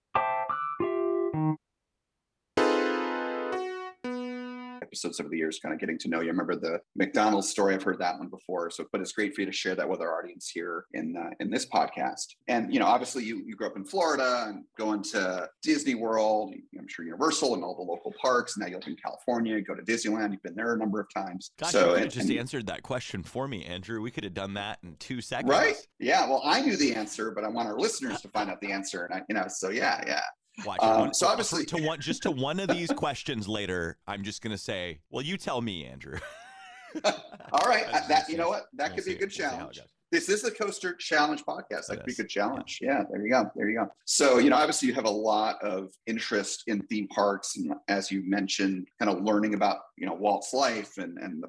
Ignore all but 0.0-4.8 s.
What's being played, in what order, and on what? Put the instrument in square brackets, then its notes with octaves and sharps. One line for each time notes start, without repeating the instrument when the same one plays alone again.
[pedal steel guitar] C5 E5 G5 A5 D6
D6 E6 F#6
F4 G4 E5
D#3
[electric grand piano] C4 D#4 F4 G#4 A4 B4
F#4
B3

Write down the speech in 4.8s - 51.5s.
episodes over the years, kind of getting to know you. I remember the McDonald's story. I've heard that one before. So, but it's great for you to share that with our audience here in uh, in this podcast. And you know, obviously, you you grew up in Florida and going to Disney World, I'm sure Universal and all the local parks. Now you live in California, go to Disneyland. You've been there a number of times. Gosh, so you and- just and- answered that question for me, Andrew. We could have done that in two seconds. right? Yeah. Well, I knew the answer, but I want our listeners to find out the answer. And I, you know, so yeah, yeah. Watch Um, one- so obviously- to one just to one of these questions later, I'm just gonna say, "Well, you tell me, Andrew." All right, that you know what that we'll could be a good we'll see how it challenge. This is the Coaster Challenge podcast. That It could be a is. good challenge. Yeah, there you go. There you go. So, you know, obviously you have a lot of interest in theme parks. And as you mentioned, kind of learning about, you know, Walt's life and, and the